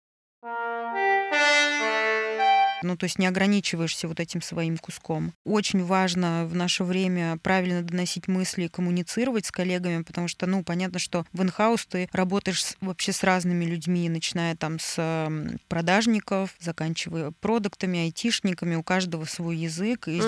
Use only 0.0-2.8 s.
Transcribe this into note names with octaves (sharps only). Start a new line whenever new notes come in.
A#3
G4
D4
A3
G5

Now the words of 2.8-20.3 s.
Uh-huh. Ну, то есть не ограничиваешься вот этим своим куском. Очень важно в наше время правильно доносить мысли и коммуницировать с коллегами, потому что, ну, понятно, что в инхаус ты работаешь с, вообще с разными людьми, начиная там с продажников, заканчивая продуктами, айтишниками, у каждого свой язык, и uh-huh.